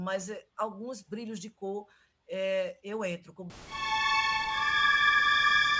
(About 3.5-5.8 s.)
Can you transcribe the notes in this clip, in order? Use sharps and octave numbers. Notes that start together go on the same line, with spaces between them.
A5 C#6
D6 G#6 A6